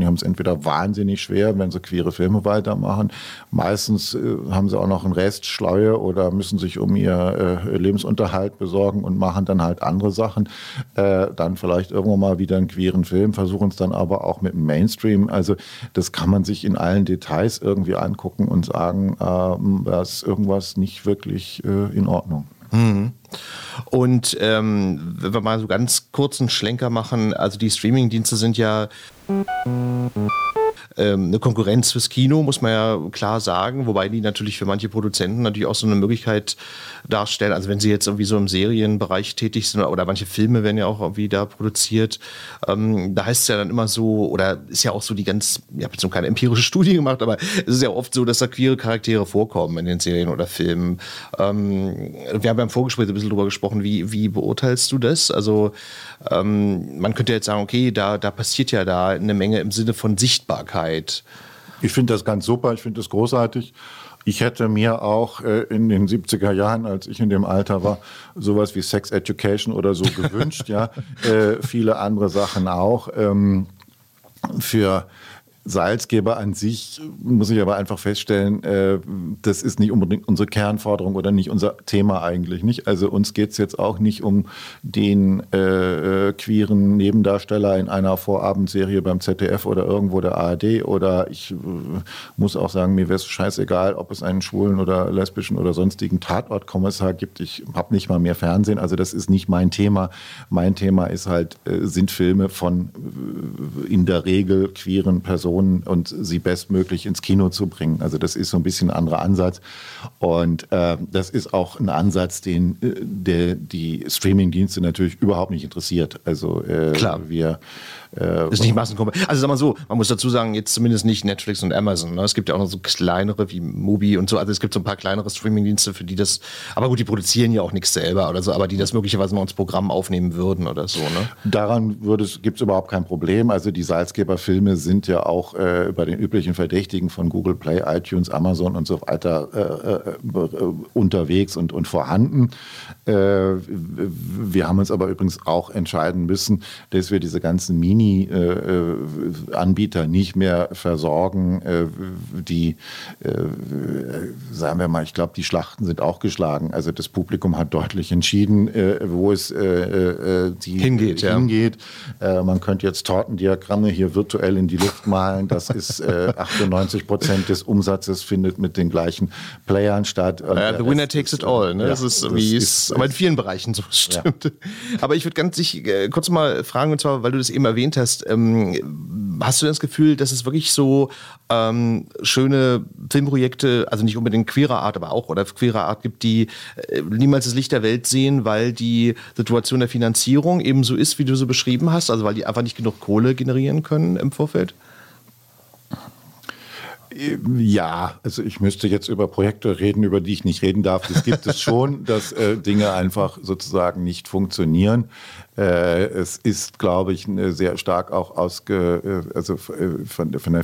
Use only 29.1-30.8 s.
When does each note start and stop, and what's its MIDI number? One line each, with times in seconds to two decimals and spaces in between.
29.29 29.42 55
29.48 29.63 78
29.66 30.08 47
30.16 30.28 44
30.29 30.50 86
30.56 30.69 69